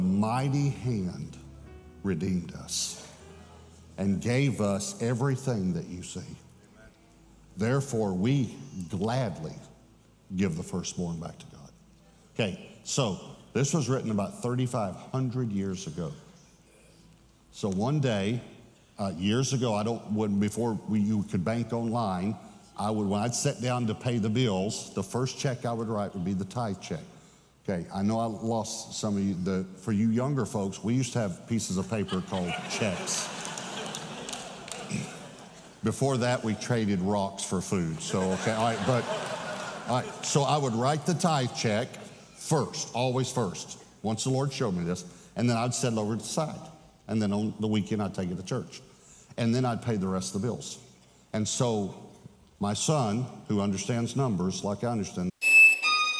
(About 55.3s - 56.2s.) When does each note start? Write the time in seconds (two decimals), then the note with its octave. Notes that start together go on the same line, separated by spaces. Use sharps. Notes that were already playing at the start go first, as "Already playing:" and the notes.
55.42 E7
55.84 D#6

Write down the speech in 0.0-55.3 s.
mighty hand, redeemed us and gave us everything that you see. Therefore, we gladly give the firstborn back to God. Okay, so this was written about 3,500 years ago. So one day, uh, years ago, I don't, when before we, you could bank online, I would, when I'd sit down to pay the bills, the first check I would write would be the tithe check. Okay, I know I lost some of you. The, for you younger folks, we used to have pieces of paper called checks. Before that, we traded rocks for food. So, okay, all right, but, all right, so I would write the tithe check first, always first, once the Lord showed me this, and then I'd set it over to the side. And then on the weekend, I'd take it to church. And then I'd pay the rest of the bills. And so my son, who understands numbers like I understand